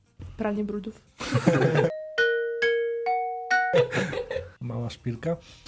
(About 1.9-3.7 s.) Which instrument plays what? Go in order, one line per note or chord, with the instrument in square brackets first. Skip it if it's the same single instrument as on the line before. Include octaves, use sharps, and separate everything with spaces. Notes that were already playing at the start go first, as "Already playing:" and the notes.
Already playing: [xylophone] D#5
A#4 F#6 A#6
A#4 G#6 C#7
F#5
F#5 F#6 A#6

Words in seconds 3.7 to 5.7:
Mała szpilka.